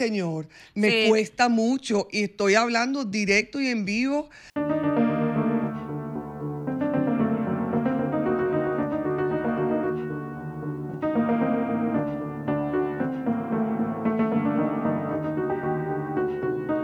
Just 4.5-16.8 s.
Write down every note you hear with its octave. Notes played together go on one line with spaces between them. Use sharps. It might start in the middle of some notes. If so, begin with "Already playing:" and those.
D#2 D4
D#4
D3 D4
A#3
D#2
D3 A3
D2
D3
D2
D3
F#1 C4
D4
F#2 D3 C4
A#3
F#1 A3
F#2 D3
D2 A#3
C4
D3 C4
D#4
D2 F#4
F#4
D3 D#4
F#4
D2 D4
D#4
D3 F#4
F#4
D2 D#4
A#3
D3 F#4
D#4
D#2 F#4
D3
D#2
D3
A1
D#4
A2 A#3
A#3
A1 C4
A2
D2 D4
D3
D2 D4
D3 F#4
A1 C4
A2 A#3
A1 A3
A2
A1 A3
A3
G2 D3 A#3
D4
A1 D#4
G2 D3 D#4
D#2 D#4
D#4
D3 F#4
G4
D#2 F#4
D3
D2 F#4
C3 D#3 F#4
D#4